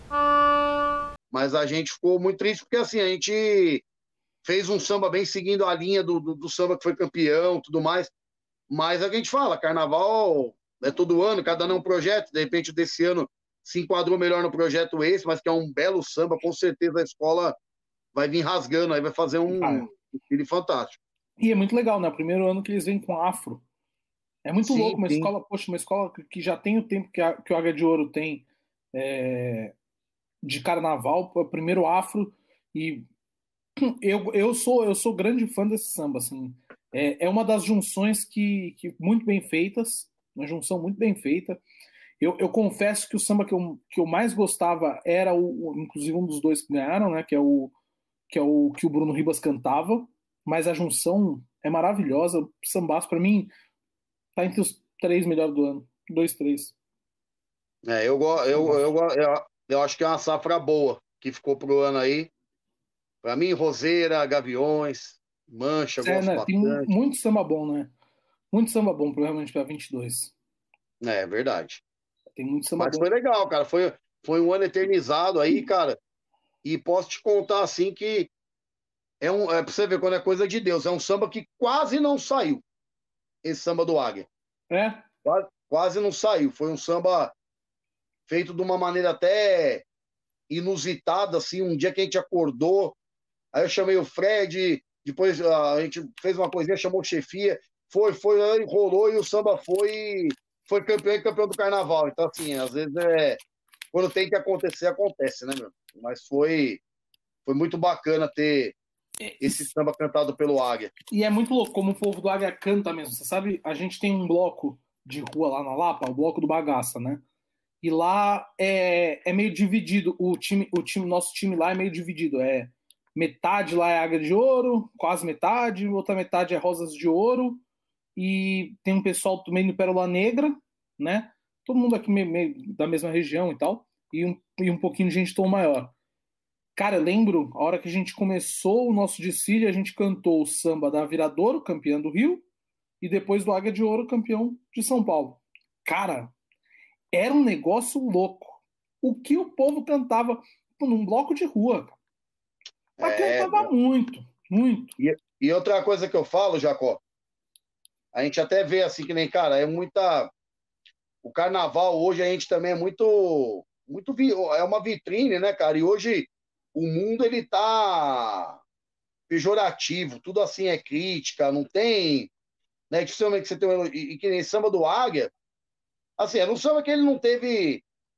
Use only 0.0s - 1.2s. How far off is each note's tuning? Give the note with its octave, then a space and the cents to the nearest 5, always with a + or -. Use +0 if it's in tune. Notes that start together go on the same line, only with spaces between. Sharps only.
D4 -20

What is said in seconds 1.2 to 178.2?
Mas a gente ficou muito triste porque assim, a gente fez um samba bem seguindo a linha do, do, do samba que foi campeão tudo mais. Mas a gente fala, carnaval é todo ano, cada ano é um projeto, de repente desse ano se enquadrou melhor no projeto esse, mas que é um belo samba, com certeza a escola vai vir rasgando, aí vai fazer um ah, filho fantástico. E é muito legal, né? Primeiro ano que eles vêm com afro. É muito sim, louco uma sim. escola, poxa, uma escola que já tem o tempo que, a, que o Águia de Ouro tem é, de carnaval, o primeiro afro, e eu, eu sou eu sou grande fã desse samba, assim. É, é uma das junções que, que muito bem feitas, uma junção muito bem feita. Eu, eu confesso que o samba que eu, que eu mais gostava era o, inclusive um dos dois que ganharam, né? Que é o que é o que o Bruno Ribas cantava, mas a junção é maravilhosa. O sambaço para mim tá entre os três melhores do ano, dois, três. É, eu, eu, eu, eu, eu acho que é uma safra boa que ficou pro ano aí. Para mim, Roseira, Gaviões, Mancha, é, né? Tem muito samba bom, né? Muito samba bom, provavelmente para 22. É, é verdade. Tem muito samba Mas bom. foi legal, cara. Foi, foi um ano eternizado aí, cara. E posso te contar assim que é um, é pra você ver quando é coisa de Deus. É um samba que quase não saiu. Esse samba do Águia. É? Quase, quase não saiu. Foi um samba feito de uma maneira até inusitada, assim. Um dia que a gente acordou, aí eu chamei o Fred, depois a gente fez uma coisinha, chamou chefia, foi, foi, rolou e o samba foi foi campeão e campeão do carnaval. Então, assim, às vezes é. Quando tem que acontecer, acontece, né, meu? Mas foi, foi muito bacana ter esse samba cantado pelo Águia. E é muito louco como o povo do Águia canta mesmo. Você sabe, a gente tem um bloco de rua lá na Lapa, o bloco do Bagaça, né? E lá é, é meio dividido. O time, o time, nosso time lá é meio dividido. É metade lá é Águia de Ouro, quase metade, outra metade é Rosas de Ouro, e tem um pessoal também do Pérola Negra, né? Todo mundo aqui meio, meio da mesma região e tal, e um, e um pouquinho de gente tom maior. Cara, eu lembro, a hora que a gente começou o nosso desfile, a gente cantou o samba da Viradouro, campeão do Rio, e depois do Águia de Ouro, campeão de São Paulo. Cara, era um negócio louco. O que o povo cantava num bloco de rua. Mas é, cantava muito, muito. E, e outra coisa que eu falo, Jacó, a gente até vê assim que nem, cara, é muita. O carnaval hoje a gente também é muito. muito É uma vitrine, né, cara? E hoje o mundo ele tá pejorativo, tudo assim é crítica, não tem. Né, dificilmente você tem. E, e que nem samba do Águia. Assim, era um samba que ele não teve